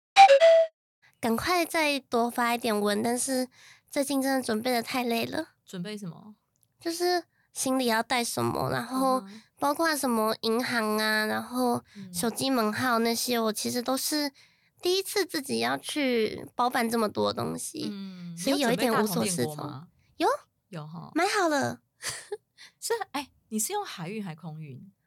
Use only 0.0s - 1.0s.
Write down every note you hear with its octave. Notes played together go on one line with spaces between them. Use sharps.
G5
C#5
E5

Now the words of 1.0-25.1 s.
赶快再多发一点文，但是最近真的准备的太累了，准备什么？就是行李要带什么，然后嗯包括什么银行啊，然后嗯手机门号那些，我其实都是第一次自己要去包办这么多东西，嗯所以有一点无所适从有有哈，买好了。是哎，你是用海运还空运？